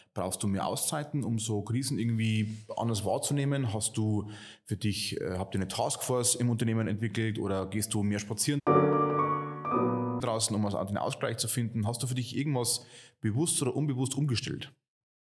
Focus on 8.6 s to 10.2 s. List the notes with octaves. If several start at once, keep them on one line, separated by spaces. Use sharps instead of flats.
D3 F#3 A#3 C#4 D6
D6
D6
C#6
D6
A#2 F#3 B3 D#6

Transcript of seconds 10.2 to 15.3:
draußen, um einen Ausgleich zu finden? Hast du für dich irgendwas bewusst oder unbewusst umgestellt?